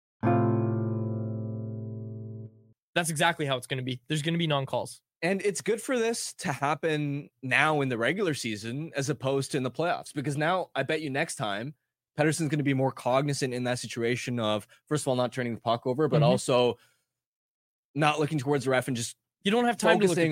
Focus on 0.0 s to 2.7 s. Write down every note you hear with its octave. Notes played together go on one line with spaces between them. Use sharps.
A2 C3 F4